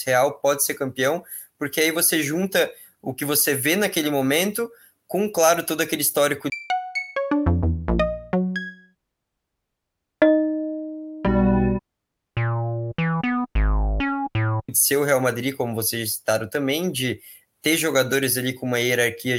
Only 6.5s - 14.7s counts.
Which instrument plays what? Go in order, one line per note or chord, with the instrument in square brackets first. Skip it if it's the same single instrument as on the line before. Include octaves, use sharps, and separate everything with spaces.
[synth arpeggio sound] D7
F#5
C#7
C#5
D4
F2
E2
A#1
D#5
F#3
G#6
[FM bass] D#4 [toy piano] D#5
[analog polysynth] B1 B2 F#4 [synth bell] G3
[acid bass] A#2
E3
B3
G#1
C#4
A2